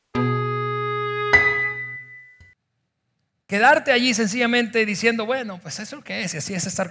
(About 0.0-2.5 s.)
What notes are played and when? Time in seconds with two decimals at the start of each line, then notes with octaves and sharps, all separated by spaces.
0.15 B2 G#4
1.33 B6